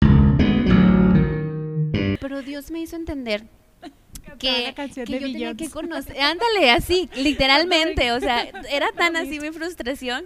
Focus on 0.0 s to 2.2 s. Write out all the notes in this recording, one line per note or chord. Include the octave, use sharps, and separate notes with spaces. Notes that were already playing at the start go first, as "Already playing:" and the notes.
E1 C#2
D2 G#3 B3
A1 D2 F#3
D#3
G2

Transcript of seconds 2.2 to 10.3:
pero Dios me hizo entender que, que yo tenía que conocer, ándale, así, literalmente, o sea, era tan así mi frustración